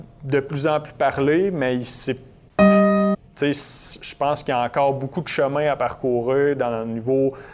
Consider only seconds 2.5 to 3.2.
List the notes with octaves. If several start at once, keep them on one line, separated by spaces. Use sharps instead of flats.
G3 D#5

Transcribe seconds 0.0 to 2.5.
de plus en plus parler, mais c'est